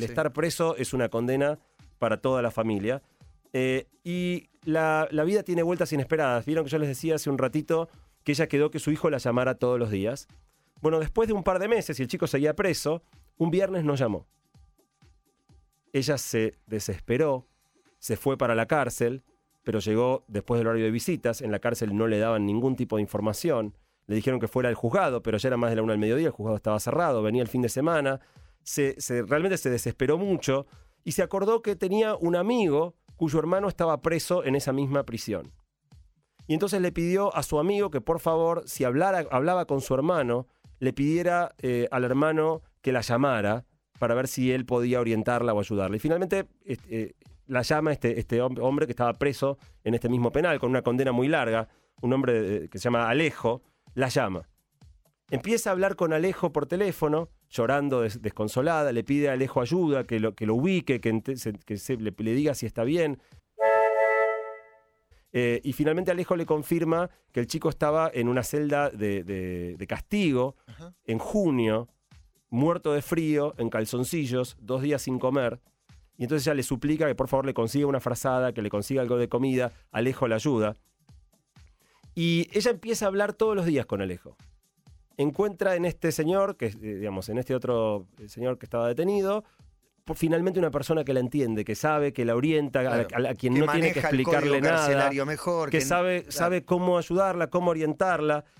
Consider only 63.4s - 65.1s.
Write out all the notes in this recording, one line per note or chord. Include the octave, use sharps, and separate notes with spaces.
A4 C#5 E5 A5
A4 C#5 E5 A5